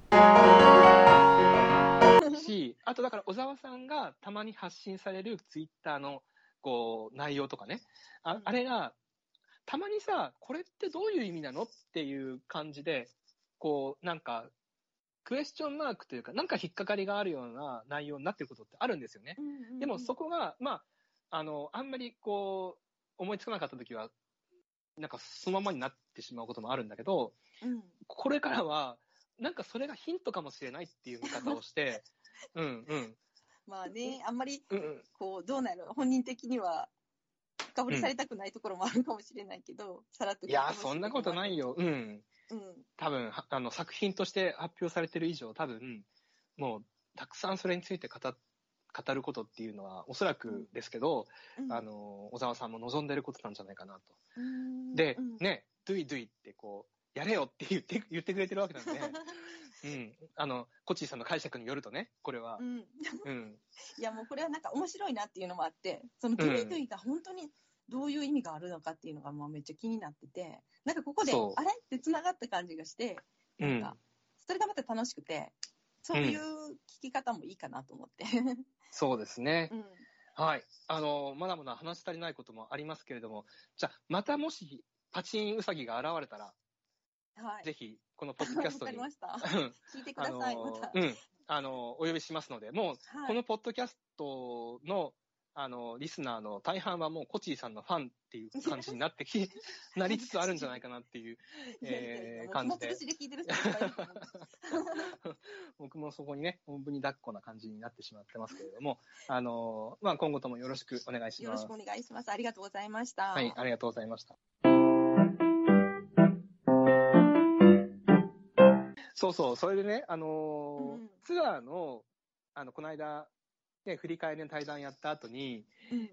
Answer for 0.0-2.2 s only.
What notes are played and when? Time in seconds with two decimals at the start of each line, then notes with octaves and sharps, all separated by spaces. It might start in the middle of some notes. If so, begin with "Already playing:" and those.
0.12 F#3 G#3 G#4
0.35 A#3 A#4
0.43 F#3
0.59 C#4 C#5
0.75 F#3
0.83 F#4 F#5
1.07 C#3 A#4 A#5
1.38 F#3
1.54 A#3 A#4
1.70 C#3
2.01 F#3 A#3 A#4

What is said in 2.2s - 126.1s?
し、あとだから小沢さんがたまに発信されるツイッターの、こう、内容とかね、あうんあれが、たまにさ、これってどういう意味なのっていう感じで、こう、なんか、クエスチョンマークというか、なんか引っかかりがあるような内容になってることってあるんですよね。うんうんうん。でもそこが、まあ、あの、あんまりこう、思いつかなかったときは、なんかそのままになってしまうこともあるんだけど、うん。これからは、なんかそれがヒントかもしれないっていう見方をして、うんうん。まあね、あんまり。こう、どうなる本人的には、深掘りされたくないところもあるかもしれないけど、さらっと聞いや、そんなことないよ。よ。うん。うん。多分、はあの、作品として発表されてる以上、多分、もう、たくさんそれについて語っ語ることっていうのは、おそらくですけど、うんあ、の、小沢さんも望んでることなんじゃないかなと。うんで、うんね、ドゥイドゥイってこう、やれよって言って、言ってくれてるわけなんで、うん。あの、コッチーさんの解釈によるとね、これはう。ん。うん。いや、もうこれはなんか面白いなっていうのもあって、そのドゥイドゥイが本当にどういう意味があるのかっていうのがもうめっちゃ気になってて、なんかここであれって繋がった感じがして、うん。なんか、それがまた楽しくて、そういう聞き方もいいかなと思って。そうですね。うん。はい。あの、まだまだ話し足りないこともありますけれども、じゃあ、またもし、パチンウサギが現れたら、はい。ぜひ、このポッドキャストに、わかりました。うん聞いてください、また。うん、あの、お呼びしますので、もう、はいこのポッドキャストの、あの、リスナーの大半はもう、コチーさんのファンっていう感じになってき、なりつつあるんじゃないかなっていう、えー感じで僕もそこにね、おんぶに抱っこな感じになってしまってますけれども、あの、まあ、今後ともよろしくお願いします。よろしくお願いします。ありがとうございました。はい、ありがとうございました。そうそう、それでね、あのーうん。ツアーの、あの、この間、ね、振り返りの対談やった後に、うん。